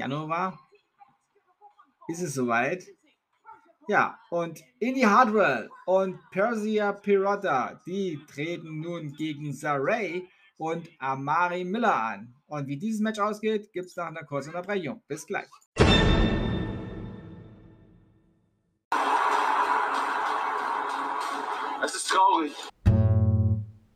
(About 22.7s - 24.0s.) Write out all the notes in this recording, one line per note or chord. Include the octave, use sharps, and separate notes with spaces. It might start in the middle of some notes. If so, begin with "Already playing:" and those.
F#2 A2